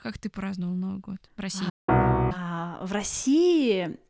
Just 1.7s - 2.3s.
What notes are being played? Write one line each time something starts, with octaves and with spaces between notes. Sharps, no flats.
C2 B2 B3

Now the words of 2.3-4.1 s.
А, в России...